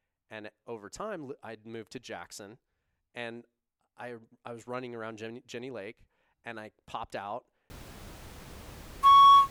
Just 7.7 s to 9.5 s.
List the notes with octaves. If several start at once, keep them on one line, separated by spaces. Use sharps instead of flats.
C#6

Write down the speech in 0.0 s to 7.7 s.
and over time I'd moved to Jackson and I I was running around Jenny, Jenny Lake and I popped out